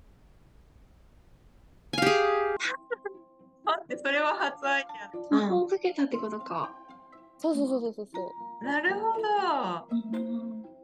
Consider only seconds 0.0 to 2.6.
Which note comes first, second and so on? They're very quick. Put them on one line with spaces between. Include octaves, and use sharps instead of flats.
G#5 F5 G4 G#4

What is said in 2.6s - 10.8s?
待って、それは初アイデア。魔法をかけたってことか。そうそうそうそうそうそう。なるほど。うん